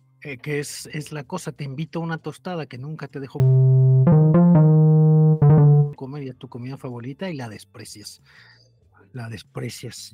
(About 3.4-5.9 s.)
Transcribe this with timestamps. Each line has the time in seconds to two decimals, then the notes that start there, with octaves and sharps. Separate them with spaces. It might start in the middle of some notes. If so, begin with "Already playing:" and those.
Already playing: C3
4.07 F3
4.12 D#3
4.34 F3
4.55 D#3
5.42 D3
5.50 D#3
5.58 D3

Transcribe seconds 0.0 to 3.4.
eh, que es, es la cosa, te invito a una tostada que nunca te dejo